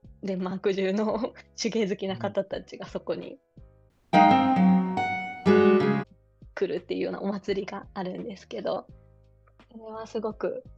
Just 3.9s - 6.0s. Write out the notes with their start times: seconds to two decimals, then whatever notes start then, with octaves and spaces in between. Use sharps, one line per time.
4.13 G#3 D#4 F5 G5
4.31 C4
4.56 F#3
4.97 F#5
5.46 G3 G#3 F#4
5.80 C#3 G#3